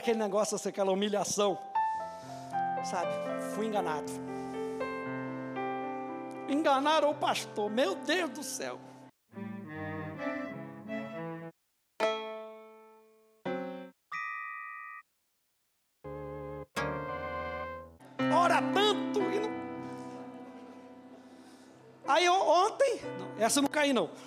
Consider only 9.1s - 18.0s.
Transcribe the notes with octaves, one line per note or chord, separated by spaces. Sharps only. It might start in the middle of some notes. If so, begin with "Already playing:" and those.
A2 G3
G2 D#3
C4 D4 D5 E5
G#2 C#3 E3
C#3 A3 E5
E3
A3 A4 E5
F#3 C4
D6 D#6 A#6 B6 D7 D#7
D2 G#4 C5
D2 D3 F#3 A#3 C#4 C5 D5 D#5
E2 D5 F#5 C6